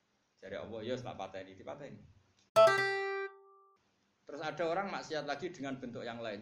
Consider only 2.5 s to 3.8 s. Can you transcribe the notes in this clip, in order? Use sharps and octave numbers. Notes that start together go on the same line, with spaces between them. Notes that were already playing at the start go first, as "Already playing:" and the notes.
A3
G4
G4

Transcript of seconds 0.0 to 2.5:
Jadi Allah ya tak pateni, dipateni.